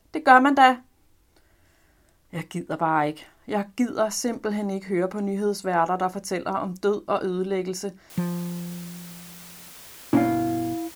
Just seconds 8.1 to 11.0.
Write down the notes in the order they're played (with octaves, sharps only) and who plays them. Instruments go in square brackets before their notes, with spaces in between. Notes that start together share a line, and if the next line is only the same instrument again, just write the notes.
[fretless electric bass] F3
[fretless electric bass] G1 B2 [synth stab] A#3 C#4 D4 [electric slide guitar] E4 F5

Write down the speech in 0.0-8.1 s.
Det gør man da. Jeg gider bare ikke. Jeg gider simpelthen ikke høre på nyhedsværter, der fortæller om død og ødelæggelse